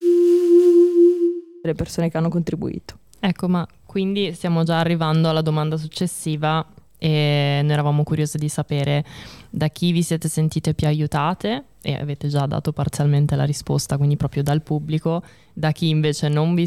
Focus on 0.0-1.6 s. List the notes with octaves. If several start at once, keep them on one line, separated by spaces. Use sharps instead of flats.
F4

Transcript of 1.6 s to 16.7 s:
le persone che hanno contribuito. Ecco ma quindi stiamo già arrivando alla domanda successiva e noi eravamo curiosi di sapere da chi vi siete sentite più aiutate e avete già dato parzialmente la risposta, quindi proprio dal pubblico, da chi invece non vi